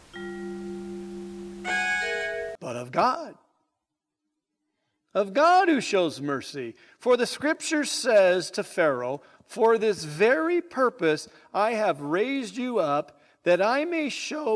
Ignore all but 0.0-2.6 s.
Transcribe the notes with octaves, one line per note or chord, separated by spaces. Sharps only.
G3 F4
F#5 G#5
G#4 A#4 E5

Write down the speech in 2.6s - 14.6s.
But of God. Of God who shows mercy. For the scripture says to Pharaoh, For this very purpose I have raised you up that I may show